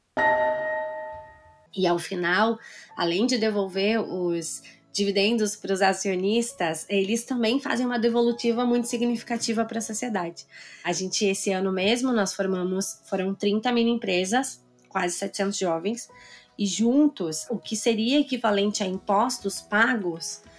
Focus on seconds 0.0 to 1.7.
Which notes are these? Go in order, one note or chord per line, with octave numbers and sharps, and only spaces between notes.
D#5 A5 A#6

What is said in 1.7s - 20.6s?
E ao final, além de devolver os dividendos para os acionistas, eles também fazem uma devolutiva muito significativa para a sociedade. A gente, esse ano mesmo, nós formamos, foram 30 mini empresas quase 700 jovens, e juntos, o que seria equivalente a impostos pagos,